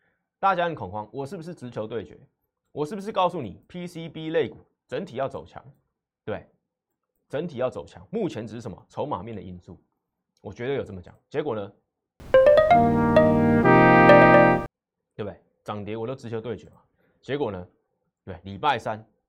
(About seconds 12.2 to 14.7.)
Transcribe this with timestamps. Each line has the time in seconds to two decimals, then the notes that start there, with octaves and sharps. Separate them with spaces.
12.34 C5
12.46 D5
12.57 D#5
12.70 G2 D#3 A#3 F5
13.16 D#5
13.63 C3 F3 A#3 D#4 G4
14.09 D5
14.22 D#5
14.34 D5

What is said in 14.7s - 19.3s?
对不对？涨跌我都直球对决嘛。结果呢，对，礼拜三